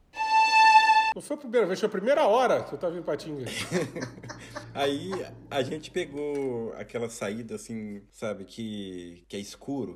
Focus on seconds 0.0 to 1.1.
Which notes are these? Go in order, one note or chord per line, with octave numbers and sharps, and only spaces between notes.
A5